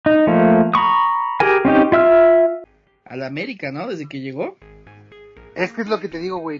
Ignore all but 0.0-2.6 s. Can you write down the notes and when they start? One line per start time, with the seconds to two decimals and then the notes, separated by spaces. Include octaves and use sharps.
0.06 D#4
0.27 F3 A3 A#3
0.74 A#5 B5 C#6 D#6
1.40 G4 G#4 A#4 G#5
1.65 C4 C#4 D#4 G4
1.92 F4 E5 E6 F6